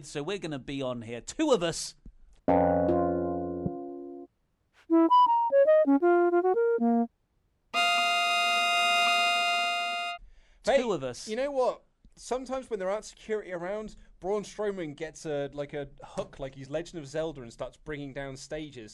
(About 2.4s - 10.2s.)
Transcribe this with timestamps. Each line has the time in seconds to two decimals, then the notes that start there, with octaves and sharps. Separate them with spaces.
2.48 F2 C#4 B4
2.89 F4
4.90 E4
5.10 B5
5.28 A#5
5.51 C#5
5.66 D#5
5.86 C#4
6.01 F4
6.31 F4
6.43 F#4
6.55 A#4
6.80 A#3
7.75 F5 D#6